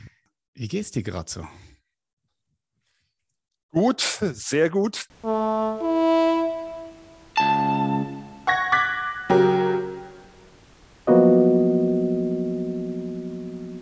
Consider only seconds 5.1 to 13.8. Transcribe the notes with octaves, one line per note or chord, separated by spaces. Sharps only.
A3
E4
C#2 A5
F#5 C#6 G#6 A#6
D6 F#6 G#6 A6 B6
C#3 F#3 G4 A#4
F3 F#3 A#3 B3 F#4 D#5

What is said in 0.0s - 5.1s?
Wie geht's dir gerade so? Gut, sehr gut.